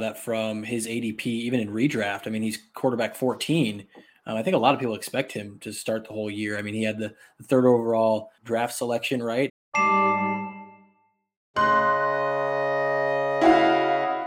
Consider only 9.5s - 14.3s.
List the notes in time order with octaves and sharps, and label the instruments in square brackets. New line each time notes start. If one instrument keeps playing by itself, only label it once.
[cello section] G#2 G3 G#3 [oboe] D5 [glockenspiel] A5 C7 E7
[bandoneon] C#3 D#5 [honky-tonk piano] C6 F#6
[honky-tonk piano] E4 F#4 F5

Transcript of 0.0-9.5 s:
that from his ADP, even in redraft. I mean, he's quarterback 14. Um, I think a lot of people expect him to start the whole year. I mean, he had the, the third overall draft selection, right?